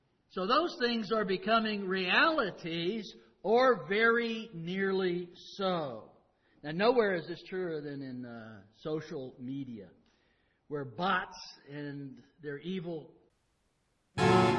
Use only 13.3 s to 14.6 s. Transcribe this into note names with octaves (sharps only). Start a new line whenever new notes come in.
A#2 D3 F#3 F4 A4 G#5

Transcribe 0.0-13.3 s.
so those things are becoming realities or very nearly so. Now, nowhere is this truer than in uh, social media, where bots and their evil